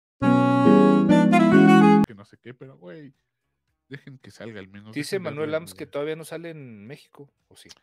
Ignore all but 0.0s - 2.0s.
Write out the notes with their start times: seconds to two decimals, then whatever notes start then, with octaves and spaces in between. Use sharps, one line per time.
0.22 B2 F#3 B3 C#4
0.65 E3 G3 B3 E4 G#4
1.09 F3 G#3 B3 D4 D#4
1.32 F4
1.39 E4
1.52 E3 G#3 C#4 E4 F#4
1.68 F#4
1.81 G#4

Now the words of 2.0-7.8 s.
que no sé qué, pero güey, dejen que salga al menos. Dice Manuel Ams que todavía no sale en México, ¿o sí?